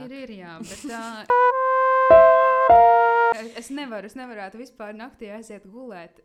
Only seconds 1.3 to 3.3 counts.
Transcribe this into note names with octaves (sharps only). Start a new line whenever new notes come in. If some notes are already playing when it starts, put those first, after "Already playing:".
Already playing: B4
C5
E5
A#4 F5